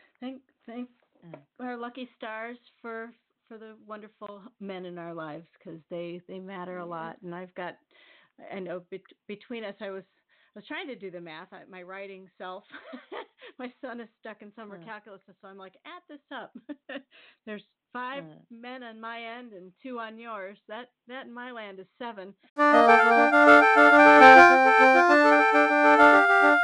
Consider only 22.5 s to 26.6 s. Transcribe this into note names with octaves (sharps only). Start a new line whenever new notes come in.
D4 D5
A#3 D#5
A4 G5
A#3 F5
G5
D4
D4 F5
A4 F5
A4 G5
D4 F5
D4
G5
A4
C4 G5
F4
C4
A4
C4
F4
D4 A5
A4
G5
A4
D4 G5
D4
A4
D4 F5
G4
G4
D4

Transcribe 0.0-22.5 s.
thank thank mm. our lucky stars for for the wonderful men in our lives because they they matter a lot. And I've got I know bet, between us, I was I was trying to do the math. I, my writing self, my son is stuck in summer mm. calculus, so I'm like, add this up. There's five mm. men on my end and two on yours. That that in my land is seven.